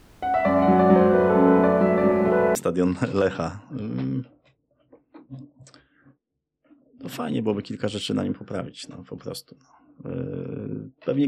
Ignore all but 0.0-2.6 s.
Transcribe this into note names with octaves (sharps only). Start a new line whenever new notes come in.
F#5
E5
F#2 D5
F#5
F#3
D5
F#3
C5
A3 B4
A4
F#2
B4
A3
D5
F#3 E5
D5
F#3
A3
B4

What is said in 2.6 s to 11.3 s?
stadion Lecha. Mm. No fajnie byłoby kilka rzeczy na nim poprawić, no po prostu. No. Pewnie